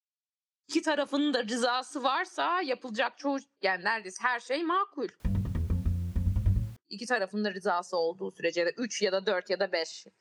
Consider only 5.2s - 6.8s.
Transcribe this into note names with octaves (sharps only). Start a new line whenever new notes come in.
G2
F#2
F2
E2
F2
F2
F2
G2
G#2
G2
A2